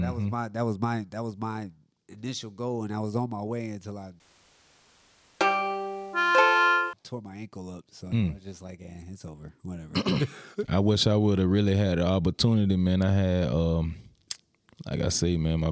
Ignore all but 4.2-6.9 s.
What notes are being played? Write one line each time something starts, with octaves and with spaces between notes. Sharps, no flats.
G3 G4
F4
A4 C5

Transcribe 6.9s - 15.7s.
tore my ankle up. So Mm. I was just like, "Eh, it's over, whatever." I wish I would have really had the opportunity, man. I had, um, like I say, man, my